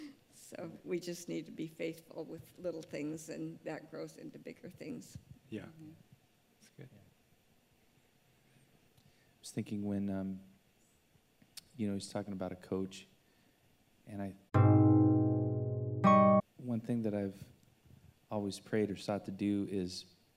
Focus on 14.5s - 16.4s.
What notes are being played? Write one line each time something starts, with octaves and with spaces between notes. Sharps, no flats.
G#2 B2 C4
G3 D#5 C#6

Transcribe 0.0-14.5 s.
So we just need to be faithful with little things, and that grows into bigger things. Yeah. Mm-hmm. That's good. I was thinking when um, you know, he's talking about a coach. And I,